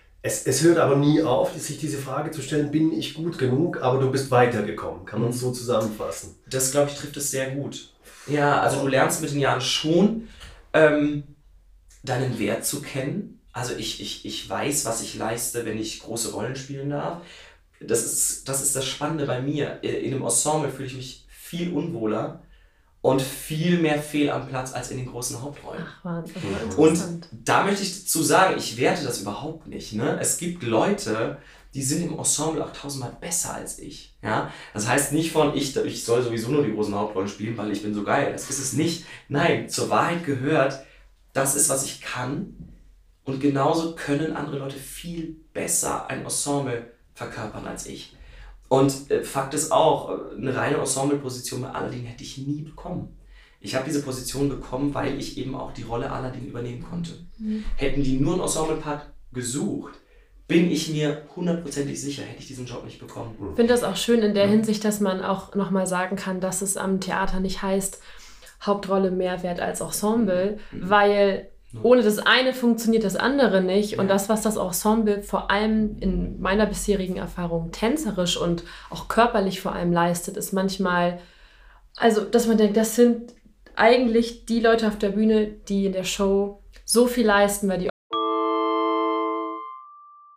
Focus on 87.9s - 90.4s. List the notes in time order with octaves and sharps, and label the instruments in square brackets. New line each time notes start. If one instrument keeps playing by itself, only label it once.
[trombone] E4 [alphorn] A4 [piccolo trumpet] C6 [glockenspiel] D6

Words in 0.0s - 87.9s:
es, es hört aber nie auf, sich diese Frage zu stellen, bin ich gut genug, aber du bist weitergekommen. Kann man es so zusammenfassen? Das, glaube ich, trifft es sehr gut. Ja, also du lernst mit den Jahren schon, ähm, deinen Wert zu kennen. Also ich, ich, ich weiß, was ich leiste, wenn ich große Rollen spielen darf. Das ist, das ist das Spannende bei mir. In einem Ensemble fühle ich mich viel unwohler und viel mehr fehl am Platz als in den großen Hauptrollen. Ach, Wahnsinn. Und Interessant. da möchte ich dazu sagen, ich werte das überhaupt nicht. Ne? Es gibt Leute, die sind im Ensemble auch tausendmal besser als ich. Ja? Das heißt nicht von, ich, ich soll sowieso nur die großen Hauptrollen spielen, weil ich bin so geil. Das ist es nicht. Nein, zur Wahrheit gehört, das ist, was ich kann. Und genauso können andere Leute viel besser ein Ensemble verkörpern als ich. Und äh, Fakt ist auch, äh, eine reine Ensemble-Position bei Aladdin hätte ich nie bekommen. Ich habe diese Position bekommen, weil ich eben auch die Rolle Aladdin übernehmen konnte. Hätten die nur einen Ensemble-Part gesucht, bin ich mir hundertprozentig sicher, hätte ich diesen Job nicht bekommen. Ich finde das auch schön in der Hinsicht, dass man auch nochmal sagen kann, dass es am Theater nicht heißt, Hauptrolle mehr wert als Ensemble, weil ohne das eine funktioniert das andere nicht. Und Ja. das, was das Ensemble vor allem in meiner bisherigen Erfahrung tänzerisch und auch körperlich vor allem leistet, ist manchmal, also dass man denkt, das sind eigentlich die Leute auf der Bühne, die in der Show so viel leisten, weil die